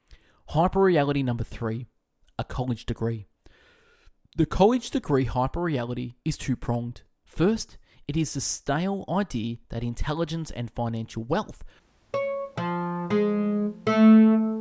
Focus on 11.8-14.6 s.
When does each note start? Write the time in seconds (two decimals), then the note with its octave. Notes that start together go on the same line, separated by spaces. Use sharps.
12.14 C#5
12.57 F3
13.10 G#3
13.87 A3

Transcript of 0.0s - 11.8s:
Hyperreality number three a college degree. The college degree hyperreality is two pronged. First, it is the stale idea that intelligence and financial wealth